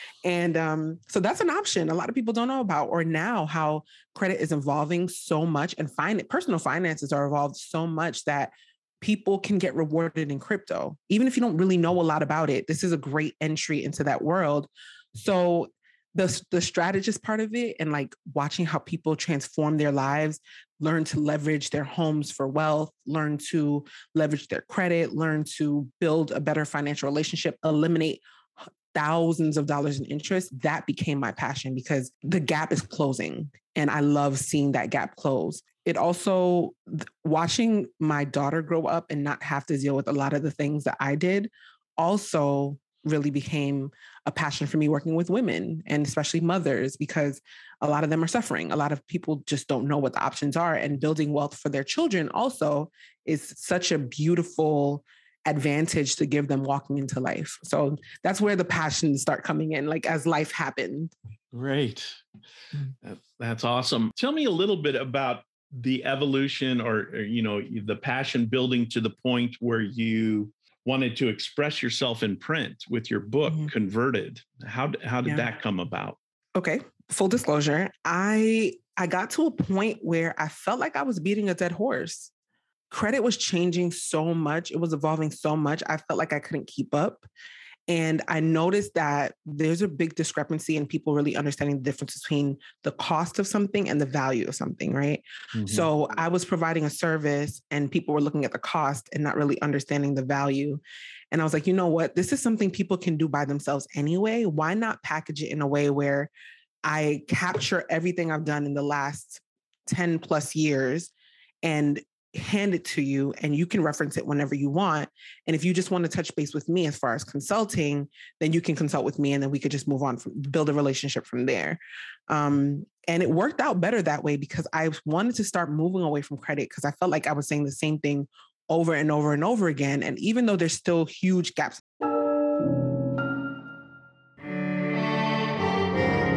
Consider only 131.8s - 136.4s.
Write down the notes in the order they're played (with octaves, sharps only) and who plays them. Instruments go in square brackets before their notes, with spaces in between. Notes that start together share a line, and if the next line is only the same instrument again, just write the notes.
[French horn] D4 [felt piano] A#4 G#5 E6
[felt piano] F1 E3 [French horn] C#4
[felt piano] F6
[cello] D3 F#3
[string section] A3
[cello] F#2 [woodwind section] A#3 A4 [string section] G4
[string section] C#2 C#3 [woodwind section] G#2 [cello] F3 A#4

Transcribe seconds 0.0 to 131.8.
And um, so that's an option a lot of people don't know about, or now how credit is evolving so much and find personal finances are evolved so much that people can get rewarded in crypto. Even if you don't really know a lot about it, this is a great entry into that world. So the the strategist part of it and like watching how people transform their lives learn to leverage their homes for wealth learn to leverage their credit learn to build a better financial relationship eliminate thousands of dollars in interest that became my passion because the gap is closing and i love seeing that gap close. It also watching my daughter grow up and not have to deal with a lot of the things that i did also really became a passion for me working with women and especially mothers because a lot of them are suffering. A lot of people just don't know what the options are. And building wealth for their children also is such a beautiful advantage to give them walking into life. So that's where the passions start coming in, like as life happened. Great. Mm. That's awesome. Tell me a little bit about the evolution or, or you know the passion building to the point where you wanted to express yourself in print with your book mm-hmm. converted how how did yeah. that come about okay full disclosure i i got to a point where i felt like i was beating a dead horse credit was changing so much it was evolving so much i felt like i couldn't keep up and I noticed that there's a big discrepancy in people really understanding the difference between the cost of something and the value of something, right? Mm-hmm. So I was providing a service and people were looking at the cost and not really understanding the value. And I was like, you know what? This is something people can do by themselves anyway. Why not package it in a way where I capture everything I've done in the last 10 plus years and hand it to you and you can reference it whenever you want. And if you just want to touch base with me as far as consulting, then you can consult with me and then we could just move on from build a relationship from there. Um, and it worked out better that way because I wanted to start moving away from credit because I felt like I was saying the same thing over and over and over again. And even though there's still huge gaps